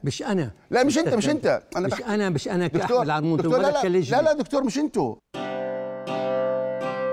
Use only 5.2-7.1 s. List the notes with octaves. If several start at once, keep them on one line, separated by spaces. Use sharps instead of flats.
C3 G3 B3 D4
C3 G3 B3 D4
G3 C4 G4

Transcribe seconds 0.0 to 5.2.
مش أنا. لا مش أنت مش أنت. أنا مش أنا مش أنا كأحمد عرموط دكتور لا لا, لا لا دكتور مش انتو